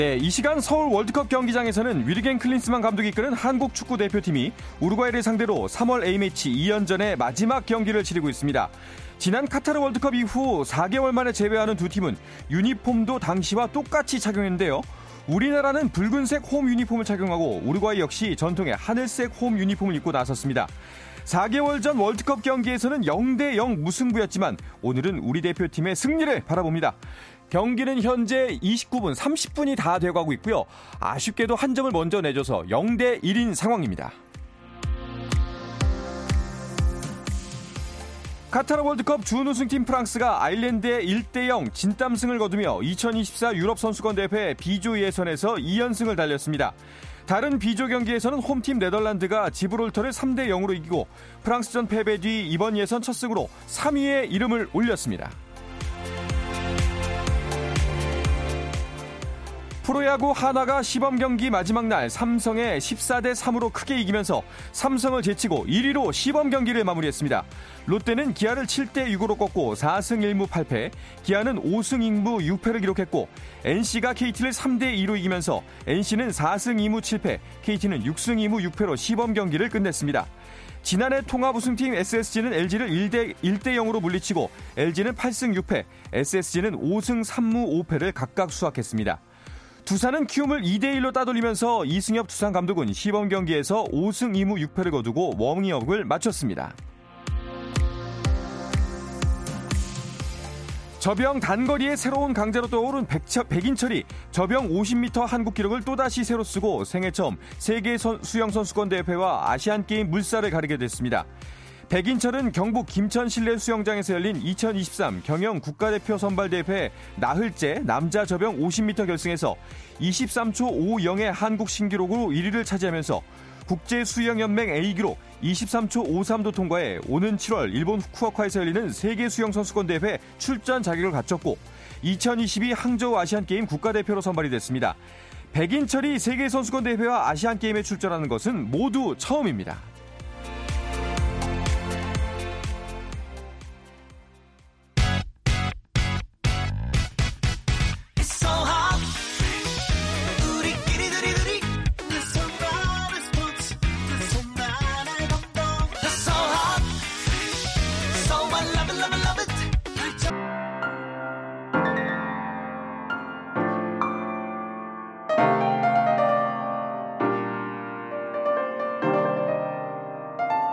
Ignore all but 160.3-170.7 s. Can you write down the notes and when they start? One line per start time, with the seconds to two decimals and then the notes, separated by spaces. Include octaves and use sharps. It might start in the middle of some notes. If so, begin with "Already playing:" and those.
Already playing: C2 C3 G3 C4
160.82 F6
161.73 F2 D#3 A3 C4 F6
161.85 A6
161.97 A#6
162.08 A6
163.10 F6
163.56 A2 F3 A3 D4
164.01 D6
165.29 D#5
165.38 C3 D#3 A3 F5
165.61 G5
165.83 F5
165.95 F5
166.06 D#5
166.18 D5
166.29 D5
167.20 A#2 G3 D4
168.11 D5
168.34 D5
168.46 D5
168.57 C5
168.80 D5
169.02 C3 D#3 G3 A#3 D4 C5
169.14 D5
169.25 C5
169.36 D5
169.48 D#5
170.39 F5
170.50 A5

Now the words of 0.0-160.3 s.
네, 이 시간 서울 월드컵 경기장에서는 위르겐 클린스만 감독이 이끄는 한국 축구 대표팀이 우루과이를 상대로 3월 A매치 2연전의 마지막 경기를 치르고 있습니다. 지난 카타르 월드컵 이후 4개월 만에 재회하는 두 팀은 유니폼도 당시와 똑같이 착용했는데요. 우리나라는 붉은색 홈 유니폼을 착용하고 우루과이 역시 전통의 하늘색 홈 유니폼을 입고 나섰습니다. 4개월 전 월드컵 경기에서는 0대0 무승부였지만 오늘은 우리 대표팀의 승리를 바라봅니다. 경기는 현재 29분 30분이 다 돼가고 있고요. 아쉽게도 한 점을 먼저 내줘서 0대 1인 상황입니다. 카타르 월드컵 준우승팀 프랑스가 아일랜드의 1대0 진땀승을 거두며 2024 유럽 선수권 대회 B조 예선에서 2연승을 달렸습니다. 다른 B조 경기에서는 홈팀 네덜란드가 지브롤터를 3대 0으로 이기고 프랑스전 패배 뒤 이번 예선 첫 승으로 3위에 이름을 올렸습니다. 프로야구 한화가 시범 경기 마지막 날 삼성을 14대 3으로 크게 이기면서 삼성을 제치고 1위로 시범 경기를 마무리했습니다. 롯데는 기아를 7대 6으로 꺾고 4승 1무 8패, 기아는 5승 2무 6패를 기록했고 NC가 KT를 3대 2로 이기면서 NC는 4승 2무 7패, KT는 6승 2무 6패로 시범 경기를 끝냈습니다. 지난해 통합 우승팀 SSG는 LG를 1대, 1대 0으로 물리치고 LG는 8승 6패, SSG는 5승 3무 5패를 각각 수확했습니다. 두산은 키움을 2대1로 따돌리면서 이승엽 두산 감독은 시범 경기에서 5승 2무 6패를 거두고 워밍업을 마쳤습니다. 저병 단거리의 새로운 강자로 떠오른 백인철이 저병 50m 한국 기록을 또다시 새로 쓰고 생애 처음 세계 수영 선수권 대회와 아시안 게임 물살을 가리게 됐습니다. 백인철은 경북 김천 실내 수영장에서 열린 2023 경영 국가대표 선발대회 나흘째 남자 저병 50m 결승에서 23초 50의 한국 신기록으로 1위를 차지하면서 국제수영연맹 A기록 23초 53도 통과해 오는 7월 일본 후쿠오카에서 열리는 세계수영선수권대회 출전 자격을 갖췄고 2022 항저우 아시안게임 국가대표로 선발이 됐습니다. 백인철이 세계선수권대회와 아시안게임에 출전하는 것은 모두 처음입니다.